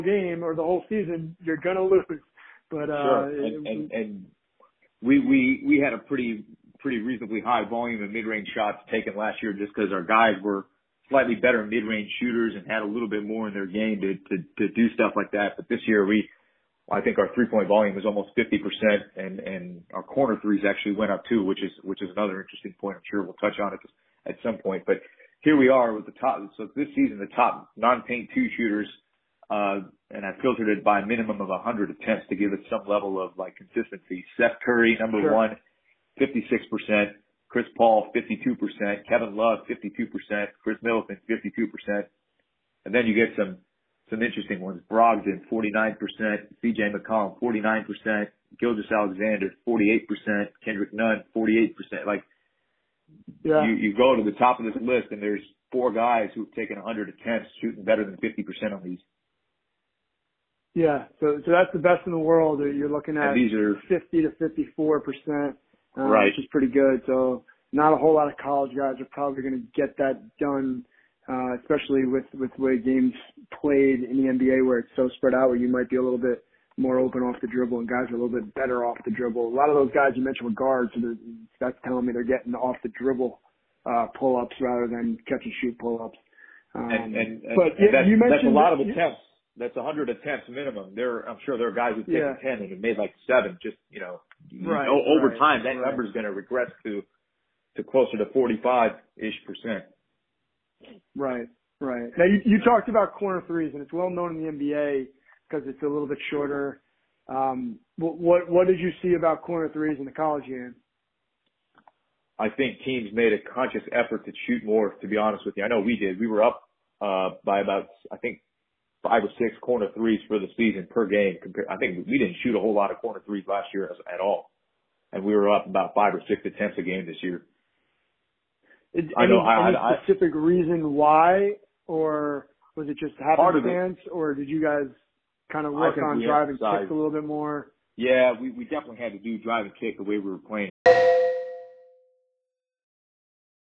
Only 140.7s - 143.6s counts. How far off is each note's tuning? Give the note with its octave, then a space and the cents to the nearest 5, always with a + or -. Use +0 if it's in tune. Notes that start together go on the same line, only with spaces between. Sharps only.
C5 -45 F5 -5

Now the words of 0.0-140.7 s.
game or the whole season, you're gonna lose. But uh, sure, and, and, and we we we had a pretty pretty reasonably high volume of mid-range shots taken last year, just because our guys were slightly better mid-range shooters and had a little bit more in their game to to to do stuff like that. But this year we I think our three point volume is almost 50% and, and our corner threes actually went up too, which is, which is another interesting point. I'm sure we'll touch on it at some point, but here we are with the top. So this season, the top non-paint two shooters, uh, and I filtered it by a minimum of 100 attempts to give it some level of like consistency. Seth Curry, number sure. one, 56%. Chris Paul, 52%. Kevin Love, 52%. Khris Middleton, 52%. And then you get some some interesting ones. Brogdon, 49%. CJ McCollum, 49%. Gilgeous-Alexander, 48%. Kendrick Nunn, 48%. Like, yeah. you, you go to the top of this list and there's four guys who've taken 100 attempts shooting better than 50% on these. Yeah, so so that's the best in the world. You're looking at and these are 50 to 54 percent, um, right? Which is pretty good. So not a whole lot of college guys are probably going to get that done uh, especially with with the way games played in the NBA where it's so spread out, where you might be a little bit more open off the dribble and guys are a little bit better off the dribble. A lot of those guys you mentioned were guards, so that's telling me they're getting off the dribble uh, pull ups rather than catch and shoot pull ups. Um, and, and, and, but and you mentioned that's a lot that, of attempts. That's a hundred attempts minimum. There, I'm sure there are guys who've taken yeah. ten and have made like seven. Just you know, right, over right, time that right. number is going to regress to to closer to 45 ish percent. Right. Right. Now you, you talked about corner threes, and it's well known in the NBA because it's a little bit shorter. Um, what, what what did you see about corner threes in the college game? I think teams made a conscious effort to shoot more. To be honest with you, I know we did. We were up uh, by about I think five or six corner threes for the season per game. Compared, I think we didn't shoot a whole lot of corner threes last year as, at all, and we were up about five or six attempts a game this year. Any, I know. any I, specific I, reason why or was it just happenstance, or did you guys kind of work on drive and kick a little bit more? Yeah, we, we definitely had to do drive and kick the way we were playing,